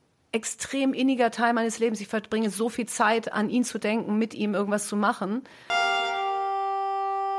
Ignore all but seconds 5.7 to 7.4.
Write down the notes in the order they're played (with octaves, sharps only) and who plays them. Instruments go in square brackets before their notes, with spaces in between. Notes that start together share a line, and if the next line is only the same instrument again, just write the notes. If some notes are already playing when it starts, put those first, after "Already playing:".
Already playing: [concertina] G4 A#4 [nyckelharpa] F5
[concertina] G4